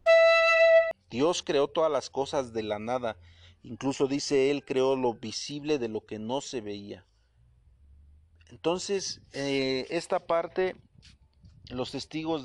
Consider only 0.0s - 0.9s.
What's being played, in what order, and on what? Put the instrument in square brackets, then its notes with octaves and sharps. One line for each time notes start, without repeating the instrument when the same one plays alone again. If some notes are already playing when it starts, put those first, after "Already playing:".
[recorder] E5